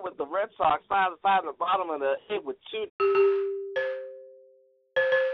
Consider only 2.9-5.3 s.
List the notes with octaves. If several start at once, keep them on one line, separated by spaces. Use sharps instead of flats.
G4
G4
C5
C5
C5